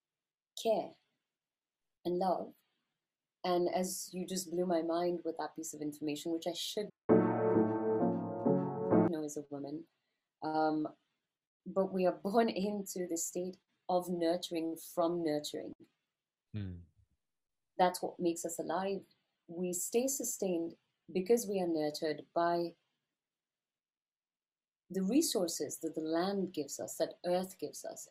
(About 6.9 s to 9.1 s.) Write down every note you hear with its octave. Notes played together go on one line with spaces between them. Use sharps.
A#2 F#3 A3 D#4
A2 A3 D#4
F3 A#3 C#4
C#3 F#3 A3 C#4
A2 F3 A3 D#4